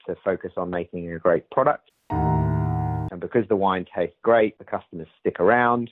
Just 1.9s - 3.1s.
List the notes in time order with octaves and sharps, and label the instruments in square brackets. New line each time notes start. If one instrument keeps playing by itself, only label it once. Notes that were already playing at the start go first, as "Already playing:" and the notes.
[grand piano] D#2 A2 D#4 F#5 A#5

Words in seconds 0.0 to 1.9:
to focus on making a great product.